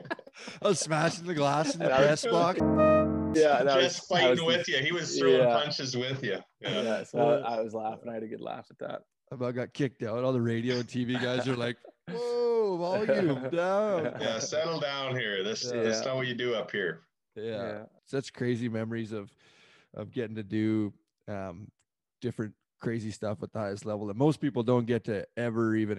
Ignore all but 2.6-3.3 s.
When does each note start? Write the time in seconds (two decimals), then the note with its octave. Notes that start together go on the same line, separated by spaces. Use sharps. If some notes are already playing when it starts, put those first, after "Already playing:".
Already playing: F2 D#3 A3 D#4
2.77 D#5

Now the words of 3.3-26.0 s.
Yeah, and I Just was- I fighting was- with you. He was throwing Yeah. punches with you. Yeah. Yeah, so I, I was laughing. I had a good laugh at that. I about got kicked out. All the radio and TV guys are like, "Whoa, volume down." Yeah, settle down here. This Yeah. that's not what you do up here. yeah. such crazy memories of of getting to do um different crazy stuff at the highest level that most people don't get to ever even